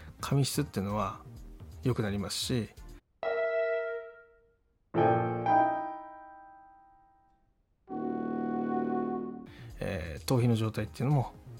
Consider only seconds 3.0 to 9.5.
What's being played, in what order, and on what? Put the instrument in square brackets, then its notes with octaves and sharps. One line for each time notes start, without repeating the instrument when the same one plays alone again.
[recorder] A#4 [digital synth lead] E5
[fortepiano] A#1 F3 A4 D5 G5 G#5
D#4 E4 G5
[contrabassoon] D#1 [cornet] F#4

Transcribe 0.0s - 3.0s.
髪質っていうのは良くなりますし、